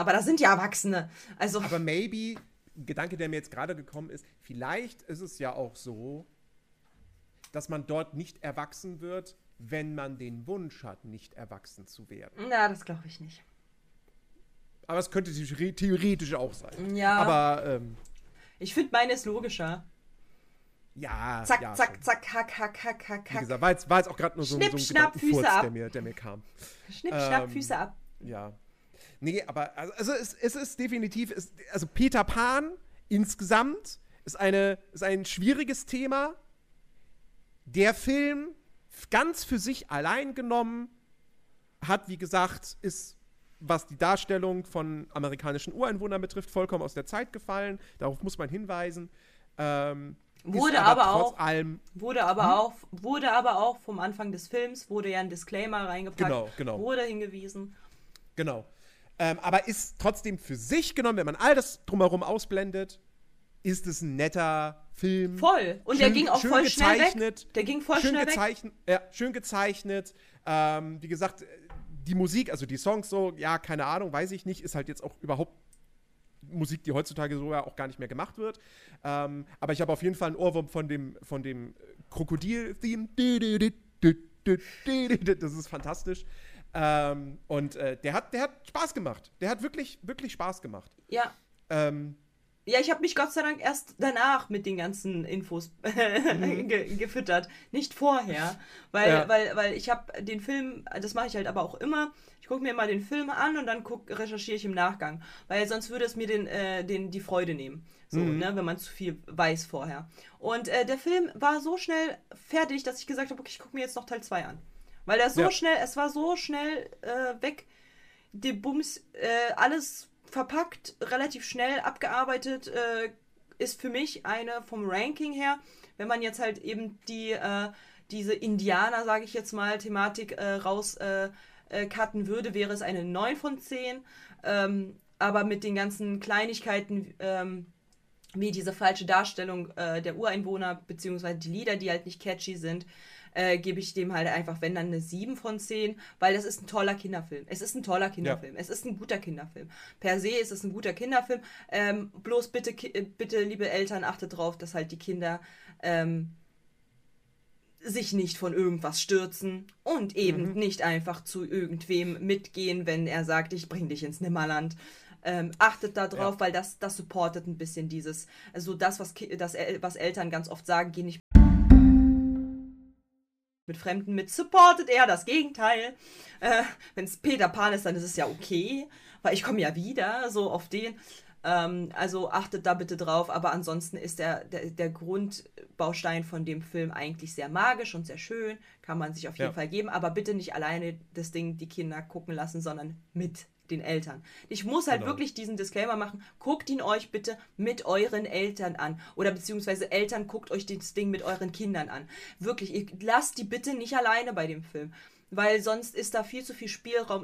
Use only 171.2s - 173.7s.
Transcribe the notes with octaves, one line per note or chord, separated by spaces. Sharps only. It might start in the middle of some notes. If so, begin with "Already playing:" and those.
D4
C4